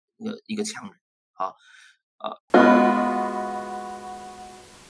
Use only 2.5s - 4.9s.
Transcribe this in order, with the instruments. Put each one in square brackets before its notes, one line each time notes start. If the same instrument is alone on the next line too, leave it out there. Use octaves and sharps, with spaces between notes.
[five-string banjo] G#3 B3 F4 [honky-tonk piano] F#4 D#5 B5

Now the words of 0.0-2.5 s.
一个一个强人啊啊，